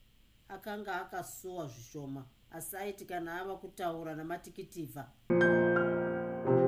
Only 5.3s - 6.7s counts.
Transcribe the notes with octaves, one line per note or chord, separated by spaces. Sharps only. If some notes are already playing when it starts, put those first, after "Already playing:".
Already playing: A#2 F3
G6
F6
C3 F3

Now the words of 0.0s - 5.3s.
Akanga akasuwa zvishoma asi aiti kana ava kutaura namatikitivha